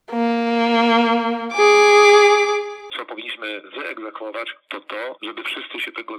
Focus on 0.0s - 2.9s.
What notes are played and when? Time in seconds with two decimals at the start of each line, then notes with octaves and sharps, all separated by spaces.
0.12 A#3
1.53 G#4 D6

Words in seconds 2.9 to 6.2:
co powinniśmy wyegzekwować, to to, żeby wszyscy się tego